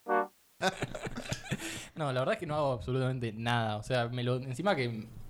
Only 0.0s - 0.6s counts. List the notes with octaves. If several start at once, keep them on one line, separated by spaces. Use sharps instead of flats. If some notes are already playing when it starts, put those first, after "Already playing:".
G3 A#3 D4 F#4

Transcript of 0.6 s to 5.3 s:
no, la verdad es que no hago absolutamente nada. O sea, me lo, encima que